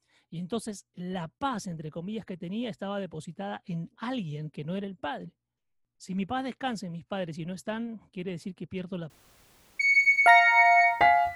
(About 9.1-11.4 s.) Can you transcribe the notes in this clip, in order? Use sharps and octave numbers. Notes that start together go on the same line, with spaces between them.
C#7
F5 A#5 A#6
F5 G#5 B6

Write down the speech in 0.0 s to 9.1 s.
Y entonces la paz, entre comillas, que tenía estaba depositada en alguien que no era el padre. Si mi paz descansa en mis padres y no están, ¿quiere decir que pierdo la